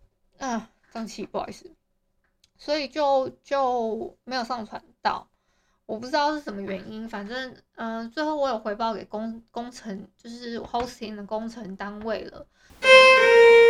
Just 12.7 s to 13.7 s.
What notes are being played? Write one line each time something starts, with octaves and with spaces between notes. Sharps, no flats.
C5
A#4